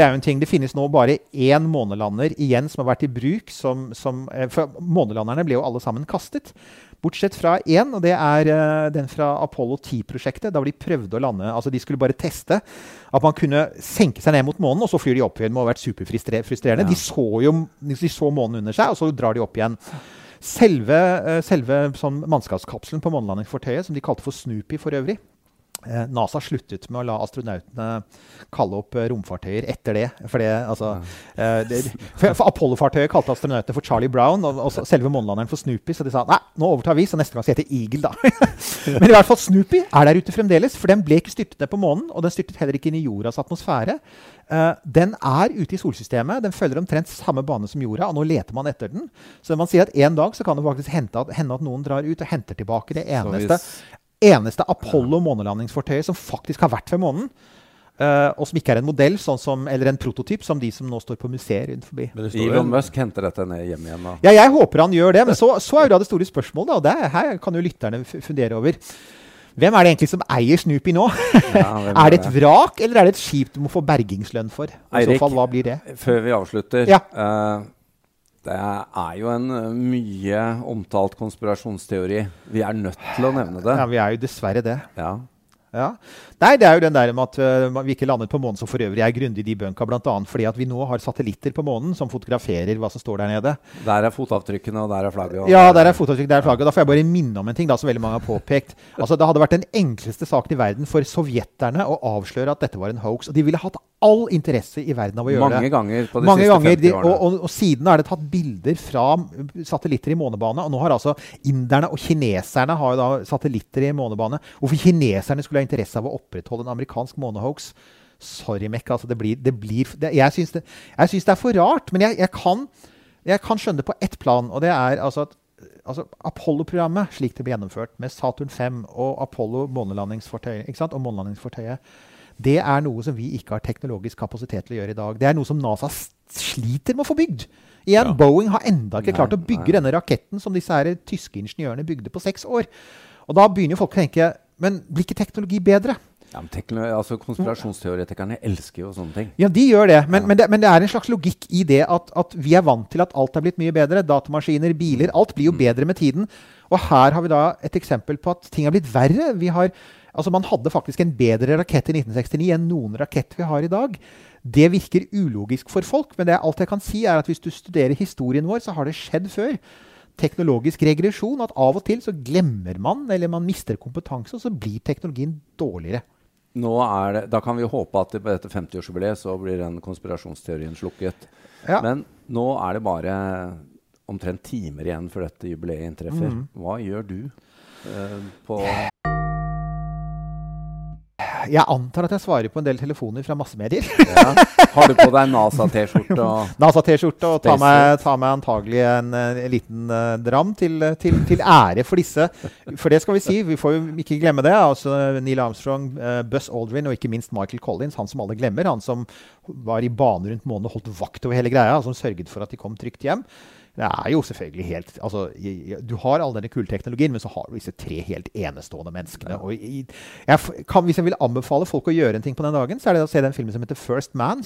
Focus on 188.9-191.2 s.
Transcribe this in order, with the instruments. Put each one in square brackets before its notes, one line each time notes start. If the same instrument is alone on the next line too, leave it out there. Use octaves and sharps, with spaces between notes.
[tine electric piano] G#1 D#3 F5 D6 A#6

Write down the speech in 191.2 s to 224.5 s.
Jeg antar at jeg svarer på en del telefoner fra massemedier. ja. Har du på deg NASA-T-skjorte? NASA-T-skjorte og tar meg, tar meg, antagelig en, en liten uh, dram til, til, til, ære for disse. For det skal vi si, vi får jo ikke glemme det. Altså Neil Armstrong, Buzz Aldrin og ikke minst Michael Collins, han som alle glemmer. Han som var i bane rundt månen og holdt vakt over hele greia, som sørget for at de kom trygt hjem. Det er jo selvfølgelig helt altså, Du har all denne kullteknologien, men så har du disse tre helt enestående menneskene. Og jeg kan, hvis jeg vil anbefale folk å gjøre en ting på den dagen, så er det å se den filmen som heter First Man,